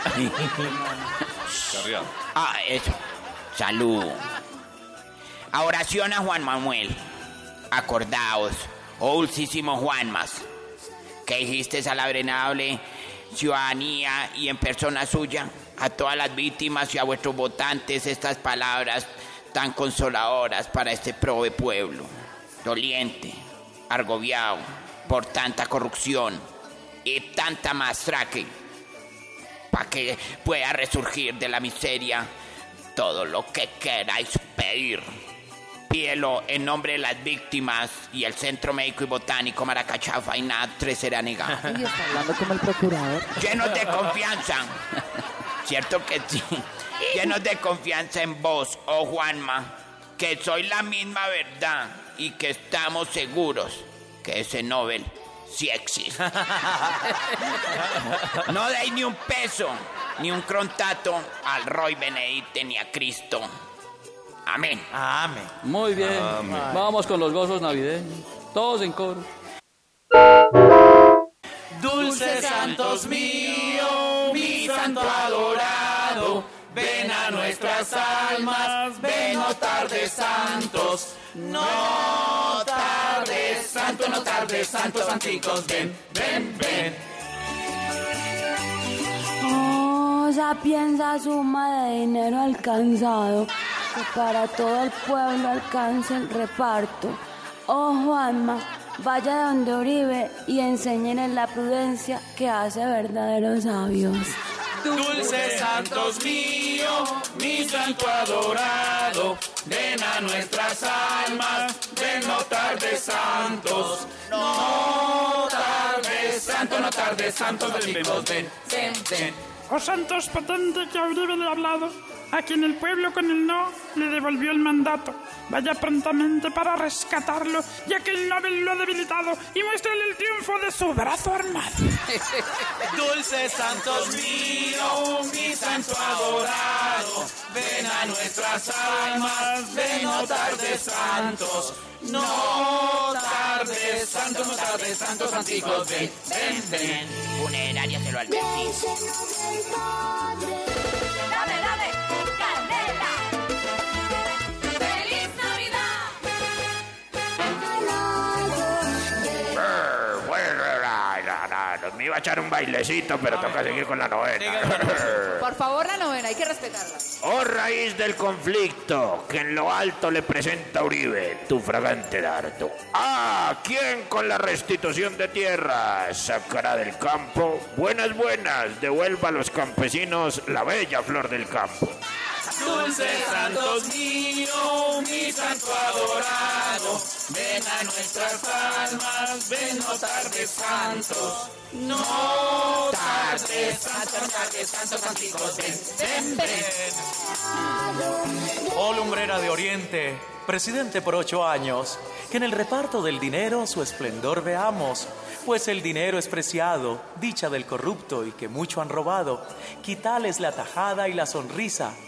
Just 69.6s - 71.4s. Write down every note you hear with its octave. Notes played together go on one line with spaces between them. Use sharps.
D#4 A4 B4 F6
G2 B2
E4 F4 G#4 C5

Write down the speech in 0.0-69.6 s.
Carriado. Ah, eso. Salud. A oración a Juan Manuel. Acordaos, oh dulcísimo Juanmas, que dijiste a la venerable ciudadanía y en persona suya, a todas las víctimas y a vuestros votantes estas palabras tan consoladoras para este prove pueblo, doliente, argobiado por tanta corrupción y tanta mastraque para que pueda resurgir de la miseria todo lo que queráis pedir. Pídelo en nombre de las víctimas y el Centro Médico y Botánico Maracachafa y nada te será negado. Y está hablando como el procurador. Llenos de confianza. ¿Cierto que sí? Llenos de confianza en vos, oh Juanma, que soy la misma verdad y que estamos seguros que ese Nobel sí existe. No deis ni un peso, ni un crontato al Roy Benedite ni a Cristo. Amén. Amén. Muy bien. Vamos con los gozos navideños. Todos en coro.